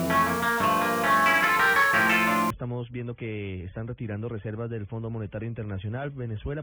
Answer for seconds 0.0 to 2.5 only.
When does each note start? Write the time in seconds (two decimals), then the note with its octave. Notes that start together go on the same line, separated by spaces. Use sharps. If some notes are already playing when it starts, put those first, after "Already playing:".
Already playing: F2 E3
0.10 A3 C#4
0.26 A#3
0.42 A#3
0.60 G2 F3 A3
0.82 A#3
1.04 A3 C#4
1.26 C#4 E4
1.43 F4 A4
1.59 G4 A#4
1.76 A4 C#5
1.93 A2 F3 G4 A#4
2.09 F4 A4
2.27 D4 F4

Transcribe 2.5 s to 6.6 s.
estamos viendo que están retirando reservas del Fondo Monetario Internacional Venezuela